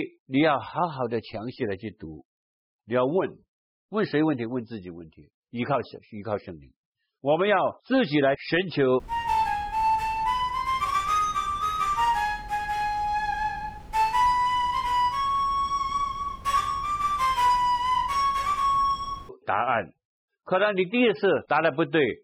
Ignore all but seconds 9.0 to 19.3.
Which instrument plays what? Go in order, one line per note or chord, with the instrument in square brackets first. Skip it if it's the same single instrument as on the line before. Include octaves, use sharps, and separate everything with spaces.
[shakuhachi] A#5
A5
G#5
A5
A5
B5
C6
C6
D6
C#6
D6
D#6
D6
D#6
D6
A#5
G#5
G#5
G#5
A5
B5
C6
B5
C#6
C#6
D6
C#6
D6
D6
C6
B5
C#6
C#6
D6
C#6